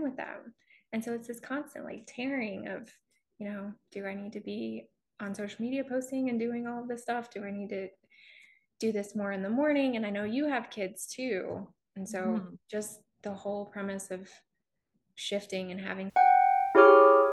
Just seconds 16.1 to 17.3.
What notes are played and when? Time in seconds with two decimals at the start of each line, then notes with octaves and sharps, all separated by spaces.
16.16 F#5 G5
16.75 E4 G4 G#4 C#5 D6 F6